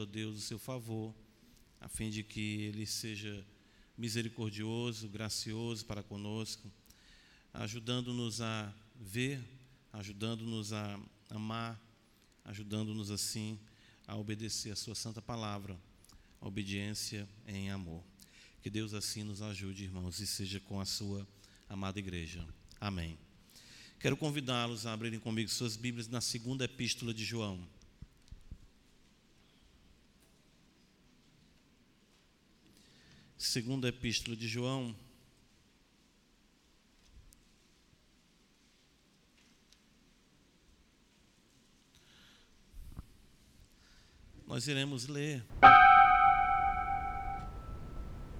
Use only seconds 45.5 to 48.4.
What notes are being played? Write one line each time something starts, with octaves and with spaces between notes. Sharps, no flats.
F#5 G5 D#6 E6 G6